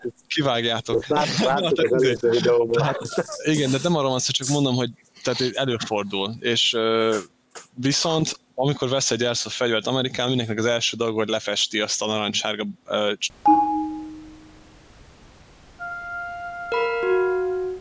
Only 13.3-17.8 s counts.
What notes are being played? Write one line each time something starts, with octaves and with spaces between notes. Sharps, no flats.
D#4 G#5
F5
A#4 B5
F#4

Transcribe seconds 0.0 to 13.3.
kivágjátok. Hát, igen, de nem arról van szó, csak mondom, hogy tehát előfordul, és viszont amikor vesz egy Airsoft fegyvert Amerikán, mindenkinek az első dolog, hogy lefesti azt a narancssárga uh,